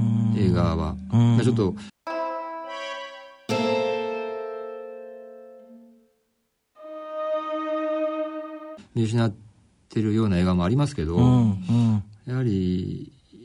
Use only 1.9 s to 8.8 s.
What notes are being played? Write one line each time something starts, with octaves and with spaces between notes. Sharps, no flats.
C4 E4
C#5 G5 B5
A#3 A4 C5 E5
D#4 D#5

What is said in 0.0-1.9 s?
映画は。ちょっと